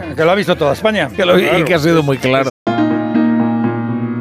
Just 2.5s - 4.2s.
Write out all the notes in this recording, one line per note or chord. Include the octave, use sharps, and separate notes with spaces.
A#2 F4
D#4
A#2
A#3 D#4
A#2
A#2
B2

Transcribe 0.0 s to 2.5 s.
¿eh? Que lo ha visto toda España. Y que ha sido muy claro.